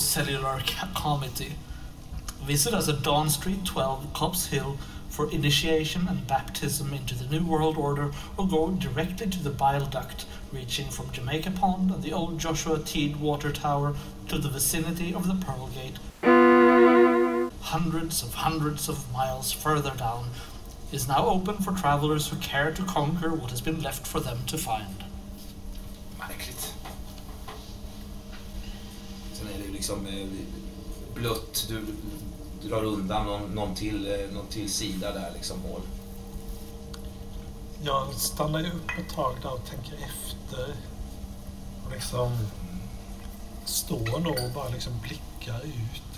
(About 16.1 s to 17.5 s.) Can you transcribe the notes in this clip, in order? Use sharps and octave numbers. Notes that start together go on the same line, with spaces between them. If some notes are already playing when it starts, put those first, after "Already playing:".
B3 F4